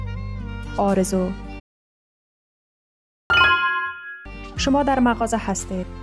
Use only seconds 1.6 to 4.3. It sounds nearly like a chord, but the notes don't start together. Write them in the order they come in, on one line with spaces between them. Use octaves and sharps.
F6 F#7 D#7 C6 G#6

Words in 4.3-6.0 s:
شما در مغازه هستید.